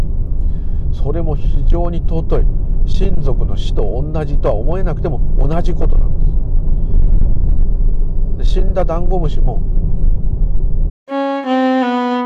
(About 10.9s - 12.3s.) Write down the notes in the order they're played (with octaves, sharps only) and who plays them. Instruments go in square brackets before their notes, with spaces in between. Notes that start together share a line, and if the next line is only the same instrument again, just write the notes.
[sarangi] C#4
C4
B3